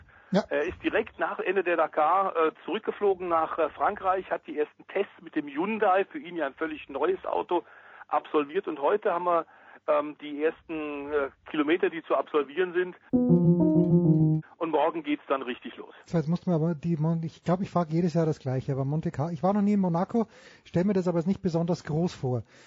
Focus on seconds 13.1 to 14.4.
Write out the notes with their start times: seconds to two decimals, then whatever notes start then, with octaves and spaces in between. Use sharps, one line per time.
13.13 B3
13.29 F3
13.45 F3
13.60 D#4
13.75 F3
13.90 F3
14.05 D#3
14.20 D#3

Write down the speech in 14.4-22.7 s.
Und morgen geht's dann richtig los. So, jetzt mussten wir aber die, ich glaube, ich frage jedes Jahr das Gleiche, aber Monte Carlo, ich war noch nie in Monaco, stelle mir das aber nicht besonders groß vor.